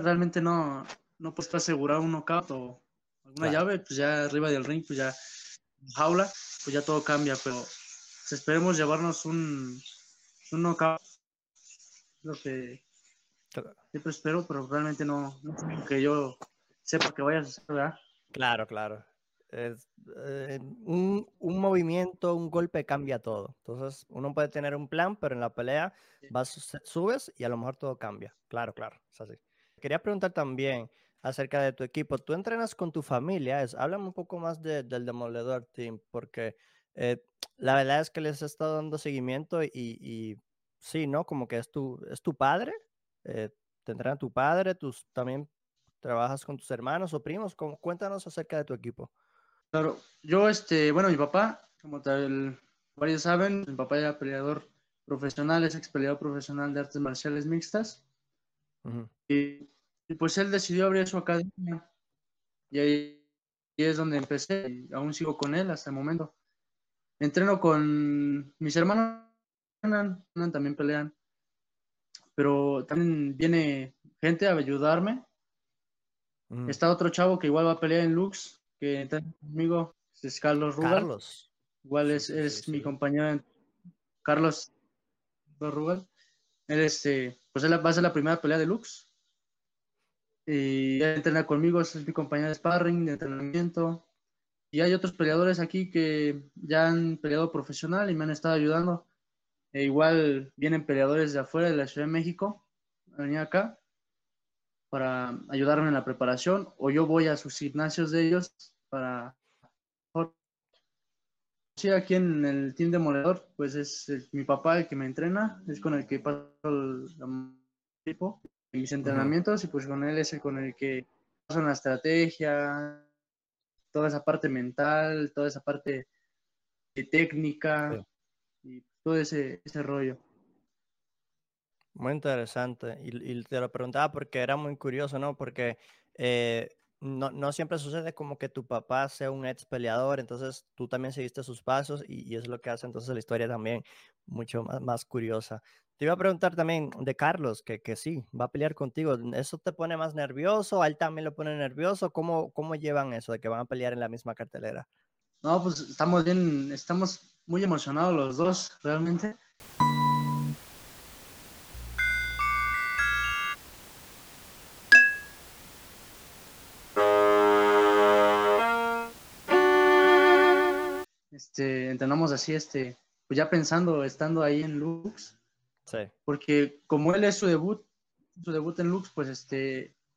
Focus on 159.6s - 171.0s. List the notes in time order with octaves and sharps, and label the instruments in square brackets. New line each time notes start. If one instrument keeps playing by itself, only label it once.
[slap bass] D3 A#3 [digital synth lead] B5
[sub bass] A#1
[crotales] F#6 G6 C7
D6 C#7
B6
[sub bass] A#1 [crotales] F6 G#6 E7
[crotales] F7
[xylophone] G#6 E7
[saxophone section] G#2
A#3
[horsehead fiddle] D4 F#4